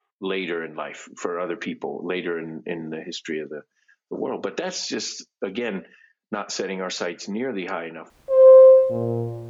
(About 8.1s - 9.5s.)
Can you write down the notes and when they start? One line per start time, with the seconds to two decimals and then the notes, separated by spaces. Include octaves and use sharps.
8.30 C5
8.90 A#2